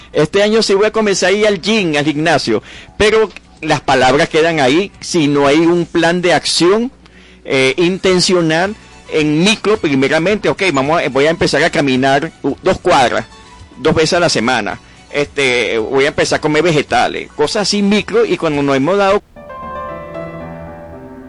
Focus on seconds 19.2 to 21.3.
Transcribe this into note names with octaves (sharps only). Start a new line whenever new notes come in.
D2 D5
C5
D2 C5
D5
E3 E5
E3 E5
E2 D5
E2
C3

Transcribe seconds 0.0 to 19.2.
este año sí voy a comenzar a ir al gym, al gimnasio, pero las palabras quedan ahí si no hay un plan de acción eh, intencional en micro primeramente, ok, vamos voy a empezar a caminar dos cuadras, dos veces a la semana. Este, voy a empezar a comer vegetales, cosas así micro y cuando nos hemos dado